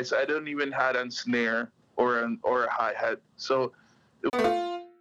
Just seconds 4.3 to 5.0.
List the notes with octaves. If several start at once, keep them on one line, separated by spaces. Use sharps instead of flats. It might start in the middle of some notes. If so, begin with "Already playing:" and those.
B3
A3
F4